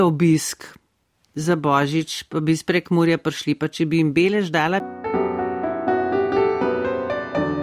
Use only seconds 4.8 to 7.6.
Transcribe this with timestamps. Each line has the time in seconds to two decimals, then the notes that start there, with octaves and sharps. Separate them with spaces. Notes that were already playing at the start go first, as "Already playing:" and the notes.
Already playing: F#2 F#3 B3 F#4
5.04 A4
5.14 F#2 F#3 B3 G4
5.39 F#4
5.63 E4
5.87 F#2 F#3 B3 F#4
6.12 G4
6.32 G4
6.36 A4
6.61 F#2 F#3 B3 B4
6.85 C5
7.10 D5
7.35 E2 D3 F#3 D5